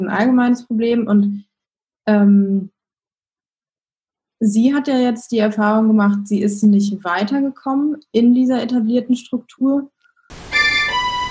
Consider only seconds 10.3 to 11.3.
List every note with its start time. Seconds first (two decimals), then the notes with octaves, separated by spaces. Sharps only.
10.53 D6 A6 C7 D7
10.89 B5